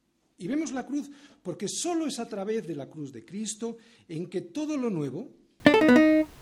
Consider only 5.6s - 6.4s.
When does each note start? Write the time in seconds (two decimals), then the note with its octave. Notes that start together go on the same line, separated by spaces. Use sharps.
5.66 D4
5.74 A4
5.81 D#4
5.88 B3
5.96 D#4